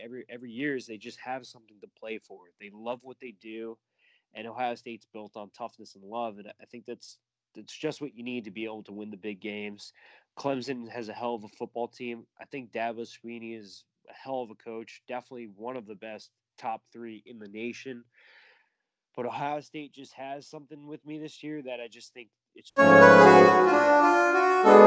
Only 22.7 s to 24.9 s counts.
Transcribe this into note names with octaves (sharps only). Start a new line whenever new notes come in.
G#2 F3 A3 C#4 C#5
C#5
B4
G#4
F#4
F4
D4
F4
F#4
G#3 B3 D4 G#4 A4 B4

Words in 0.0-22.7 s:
Every every year is they just have something to play for. They love what they do and ohio state's built on toughness and love and i think that's it's just what you need to be able to win the big games. Clemson has a hell of a football team. I think Dabo Swinney is a hell of a coach. Definitely one of the best top three in the nation. But Ohio State just has something with me this year that I just think it's